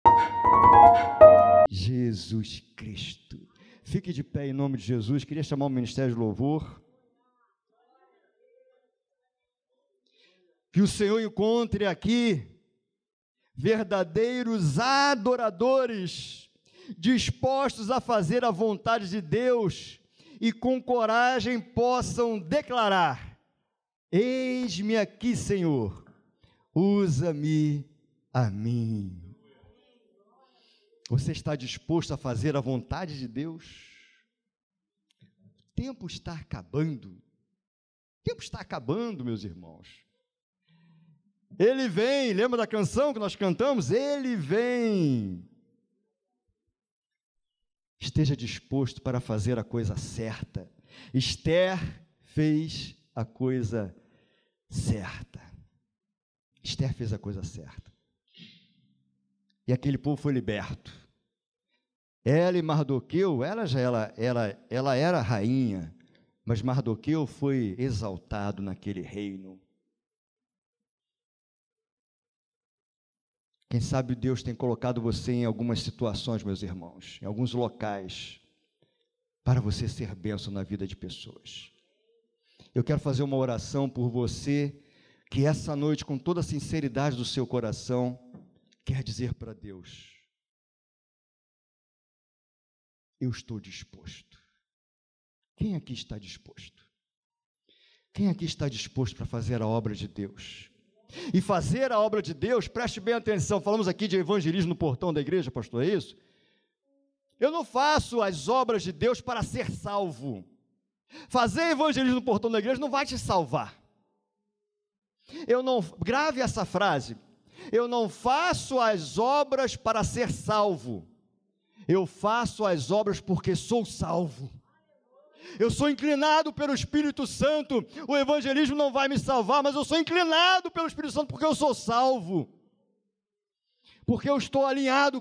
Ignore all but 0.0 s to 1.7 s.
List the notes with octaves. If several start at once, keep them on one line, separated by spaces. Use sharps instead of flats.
A#5
B5
C#6
B5
G#5
F5
D#5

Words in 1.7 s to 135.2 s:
Jesus Cristo. Fique de pé em nome de Jesus. Queria chamar o Ministério de Louvor. Que o Senhor encontre aqui verdadeiros adoradores, dispostos a fazer a vontade de Deus e com coragem possam declarar: Eis-me aqui, Senhor, usa-me a mim. Você está disposto a fazer a vontade de Deus? O tempo está acabando. O tempo está acabando, meus irmãos. Ele vem, lembra da canção que nós cantamos? Ele vem. Esteja disposto para fazer a coisa certa. Esther fez a coisa certa. Esther fez a coisa certa e aquele povo foi liberto. Ela e Mardoqueu, ela já ela, ela, ela era rainha, mas Mardoqueu foi exaltado naquele reino. Quem sabe Deus tem colocado você em algumas situações, meus irmãos, em alguns locais, para você ser bênção na vida de pessoas. Eu quero fazer uma oração por você, que essa noite, com toda a sinceridade do seu coração, quer dizer para Deus: Eu estou disposto. Quem aqui está disposto? Quem aqui está disposto para fazer a obra de Deus? E fazer a obra de Deus, preste bem atenção, falamos aqui de evangelismo no portão da igreja, pastor, é isso? Eu não faço as obras de Deus para ser salvo. Fazer evangelismo no portão da igreja não vai te salvar. Eu não grave essa frase. Eu não faço as obras para ser salvo, eu faço as obras porque sou salvo. Eu sou inclinado pelo Espírito Santo. O evangelismo não vai me salvar, mas eu sou inclinado pelo Espírito Santo porque eu sou salvo. Porque eu estou alinhado